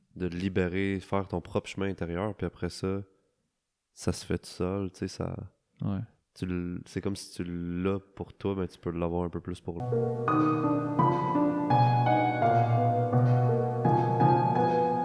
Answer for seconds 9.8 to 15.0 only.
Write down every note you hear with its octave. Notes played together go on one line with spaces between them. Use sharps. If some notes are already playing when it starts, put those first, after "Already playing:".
Already playing: B2
A#3
D#3 D#6
D4
F3 B5
D4
B2 G#5
D#4 F#5
A#2 F5
B3
B2
A#3
F3 G#5
F3 G#5
B3 G#5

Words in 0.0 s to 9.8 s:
de libérer, faire ton propre chemin intérieur, puis après ça, ça se fait tout seul, tu sais, ça... ouais C'est comme si tu l'as pour toi, mais tu peux l'avoir un peu plus pour